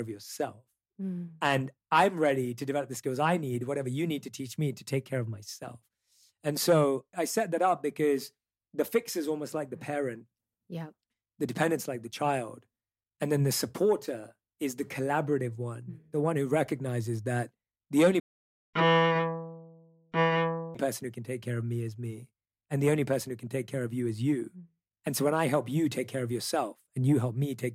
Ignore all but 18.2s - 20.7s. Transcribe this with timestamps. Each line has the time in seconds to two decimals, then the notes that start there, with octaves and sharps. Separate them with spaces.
18.76 E3
20.15 E3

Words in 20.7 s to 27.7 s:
person who can take care of me is me. And the only person who can take care of you is you. Mm. And so when I help you take care of yourself and you help me take